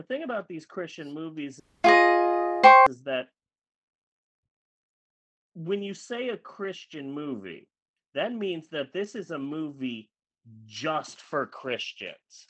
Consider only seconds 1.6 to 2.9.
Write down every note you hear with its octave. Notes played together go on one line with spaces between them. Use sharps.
F4 G#4 D#5
C5 G5 C#6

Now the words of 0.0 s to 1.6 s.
thing about these Christian movies